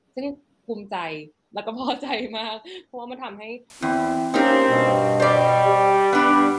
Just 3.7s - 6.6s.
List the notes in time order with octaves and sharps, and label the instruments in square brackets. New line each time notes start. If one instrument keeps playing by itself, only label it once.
[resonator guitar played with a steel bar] E2 [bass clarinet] C4 [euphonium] E4
[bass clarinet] A#3 [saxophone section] C4 [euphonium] C#4 [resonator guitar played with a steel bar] D#4 G4 A#4
[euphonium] G2 [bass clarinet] B2
[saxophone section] G3 [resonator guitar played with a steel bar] C5 D5
[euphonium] G4
[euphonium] G2 [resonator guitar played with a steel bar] B3 D4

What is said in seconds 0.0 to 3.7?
ซึ่งภูมิใจแล้วก็พอใจมาก เพราะว่ามันทาให้